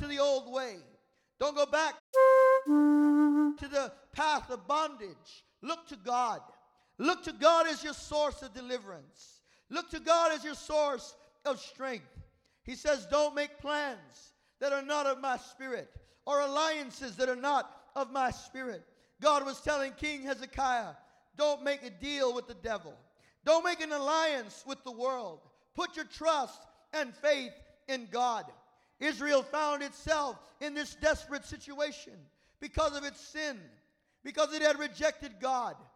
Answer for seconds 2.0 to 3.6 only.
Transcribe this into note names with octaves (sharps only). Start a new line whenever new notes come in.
C5
D4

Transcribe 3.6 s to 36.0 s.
to the path of bondage. Look to God. Look to God as your source of deliverance. Look to God as your source of strength. He says, Don't make plans that are not of my spirit or alliances that are not of my spirit. God was telling King Hezekiah, Don't make a deal with the devil, don't make an alliance with the world. Put your trust and faith in God. Israel found itself in this desperate situation because of its sin, because it had rejected God